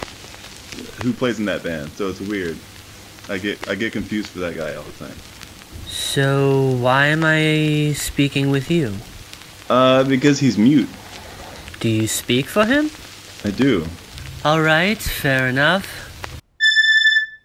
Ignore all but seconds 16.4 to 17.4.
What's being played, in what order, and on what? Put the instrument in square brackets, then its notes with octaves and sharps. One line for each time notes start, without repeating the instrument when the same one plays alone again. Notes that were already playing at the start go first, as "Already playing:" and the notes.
[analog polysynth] A6